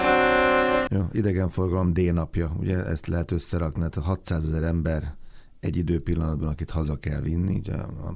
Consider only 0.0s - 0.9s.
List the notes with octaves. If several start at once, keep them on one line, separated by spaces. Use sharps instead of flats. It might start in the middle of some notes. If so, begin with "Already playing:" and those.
Already playing: F#3 C4 D4
D4